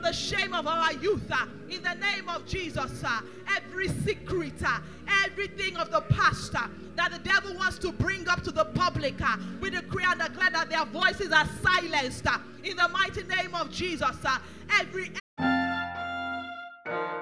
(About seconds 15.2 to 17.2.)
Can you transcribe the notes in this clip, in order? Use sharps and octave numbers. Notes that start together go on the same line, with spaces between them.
F1 F2 F5 G5 A5
F5
D#3 F3 D5 F#6 C#7